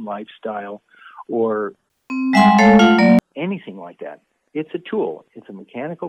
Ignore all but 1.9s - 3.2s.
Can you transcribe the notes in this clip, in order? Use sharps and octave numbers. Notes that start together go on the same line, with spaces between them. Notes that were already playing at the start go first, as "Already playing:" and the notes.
C4
G3 G#3 E5 F#5 G#5 C6
G#3 A3 A4 C#5 F5
A3 F4 F5 F#5
F#3 A#3 D5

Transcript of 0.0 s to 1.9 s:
lifestyle or